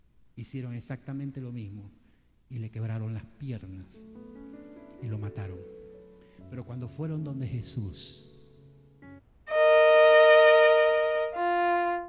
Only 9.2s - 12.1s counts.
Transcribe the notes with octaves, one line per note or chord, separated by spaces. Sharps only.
A#4 D#5
F4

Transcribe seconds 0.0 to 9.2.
Hicieron exactamente lo mismo y le quebraron las piernas y lo mataron. Pero cuando fueron donde Jesús,